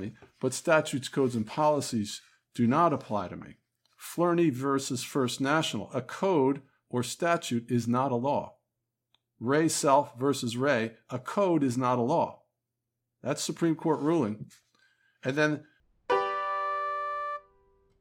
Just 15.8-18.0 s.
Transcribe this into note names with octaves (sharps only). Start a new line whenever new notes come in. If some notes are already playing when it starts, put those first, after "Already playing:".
G4 B4 D5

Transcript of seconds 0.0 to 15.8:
me, but statutes, codes, and policies do not apply to me. Flournoy versus First National. A code or statute is not a law. Ray Self versus Rhay. A code is not a law. That's Supreme Court ruling. And then